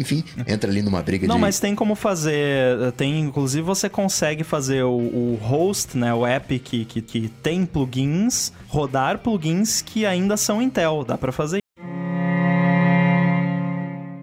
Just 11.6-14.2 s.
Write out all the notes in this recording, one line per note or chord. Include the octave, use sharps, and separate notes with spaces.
C#3 F3